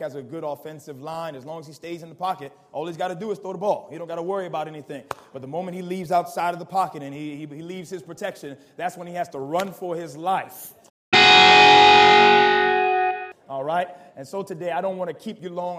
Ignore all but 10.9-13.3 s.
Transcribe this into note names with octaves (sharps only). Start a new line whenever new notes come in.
F#4 G#4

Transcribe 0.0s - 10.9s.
has a good offensive line, as long as he stays in the pocket, all he's got to do is throw the ball. He don't got to worry about anything. But the moment he leaves outside of the pocket and he, he, he leaves his protection, that's when he has to run for his life.